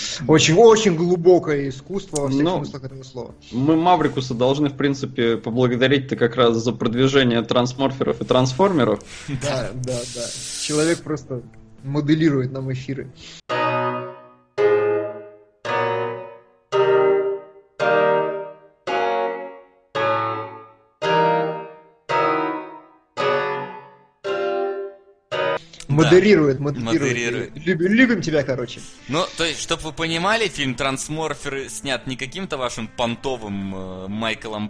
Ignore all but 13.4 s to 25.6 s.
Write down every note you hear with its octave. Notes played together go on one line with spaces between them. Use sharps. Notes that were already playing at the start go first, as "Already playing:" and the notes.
B2 F#3 B3 D#4
A2 F3 G#3
A#2 F#3 B3
C3 D#3 G3
D#3 G3 A#3
F#3 A#3 C#4
A2 F#3 A3 C#4
E3 G3 A#3 D#4
D#3 F#3 B3 E4
C#3 F#3 B3 D4
G3 C4 F4
D#3 F#3 B3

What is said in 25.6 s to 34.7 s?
Модерирует, да, модерирует. модерирует. Любим, любим тебя, короче. Ну, то есть, чтобы вы понимали, фильм «Трансморферы» снят не каким-то вашим понтовым э, Майклом